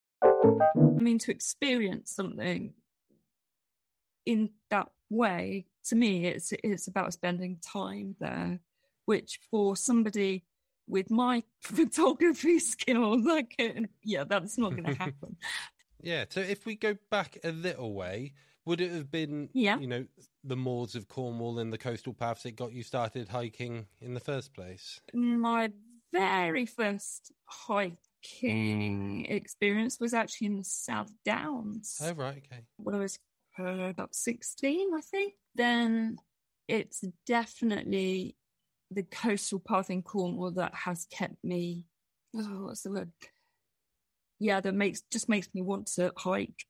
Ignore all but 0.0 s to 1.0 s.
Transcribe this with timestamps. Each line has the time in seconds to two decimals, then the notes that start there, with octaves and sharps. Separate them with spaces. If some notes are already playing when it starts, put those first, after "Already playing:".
0.22 G4 A4 C5 D5 F#5
0.43 A2 A3 C#4 A4 A#4
0.60 D#5 G5
0.75 D3 D#3 A#3 B3 D4 E4